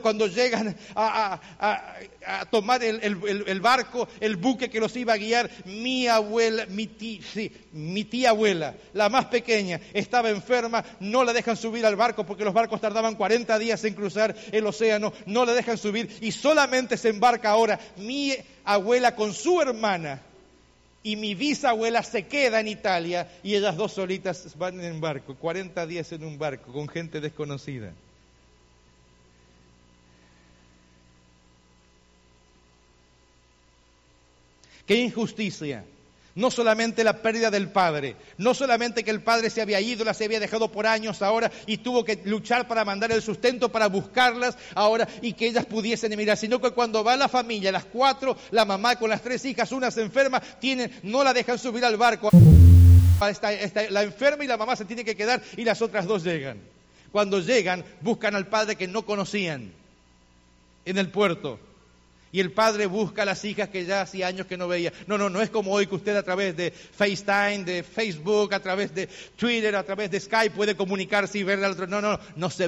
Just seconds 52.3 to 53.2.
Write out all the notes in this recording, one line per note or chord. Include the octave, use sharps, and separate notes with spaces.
F3
A2
D#3
E2
F2